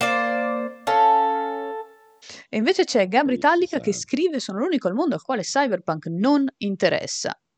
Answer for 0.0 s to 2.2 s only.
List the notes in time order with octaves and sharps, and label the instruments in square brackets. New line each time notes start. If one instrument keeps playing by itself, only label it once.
[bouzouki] A#3 C5 D5
[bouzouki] C#4 [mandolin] A4 F5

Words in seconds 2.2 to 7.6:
E invece c'è Gabri Tallica che scrive: Sono l'unico al mondo al quale Cyberpunk non interessa.